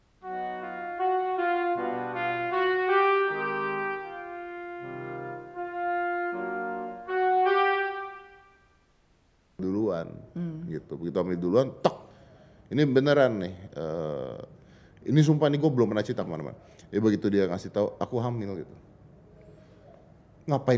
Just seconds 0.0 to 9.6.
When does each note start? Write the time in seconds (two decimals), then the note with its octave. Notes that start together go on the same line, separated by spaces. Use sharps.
0.23 F#3 B3 D#4 F#4
0.62 F4
0.99 F#4
1.37 F4
1.75 B2 G3 B3 D4 F#4
2.14 F4
2.52 F#4
2.89 G4
3.27 D#3 G#3 C4 D#4 G4
4.03 F4
4.80 C3 D#3 G3
5.56 F4
6.32 F#3 A#3 D4 F4
7.07 F#4
7.45 G4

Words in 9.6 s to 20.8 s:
duluan. Hmm. Gitu. Begitu hamil duluan, tok. Ini beneran nih. eh, ini sumpah nih gue belum pernah cerita ke mana-mana. Ya begitu dia ngasih tahu, aku hamil gitu. Ngapain